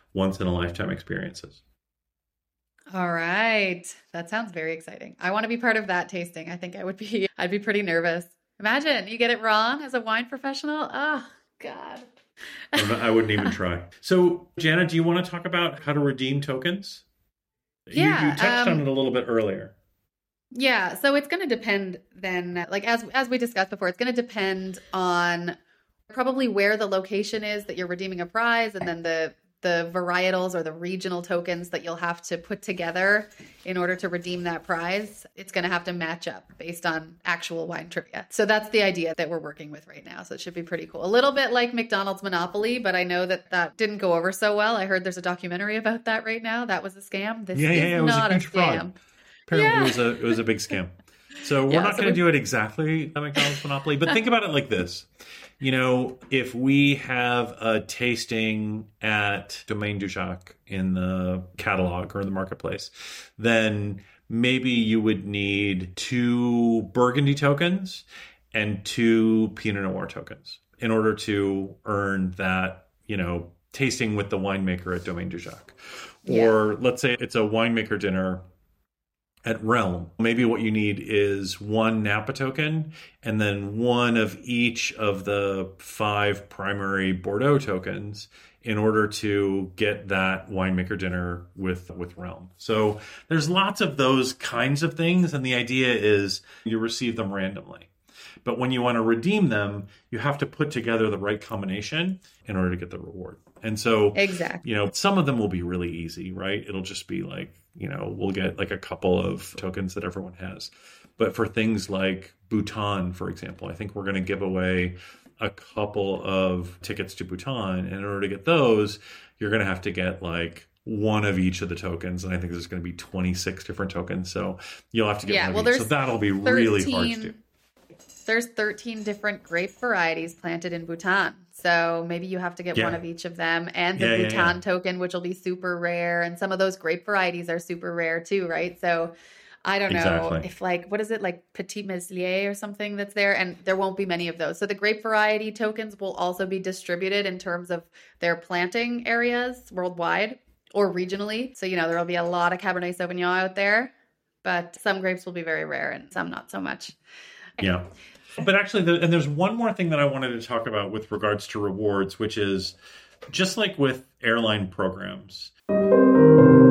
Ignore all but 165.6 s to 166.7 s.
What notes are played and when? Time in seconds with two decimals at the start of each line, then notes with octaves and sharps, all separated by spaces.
165.69 G3 D#5
165.91 C4 C5
166.15 D#3 A#4
166.38 C3 C5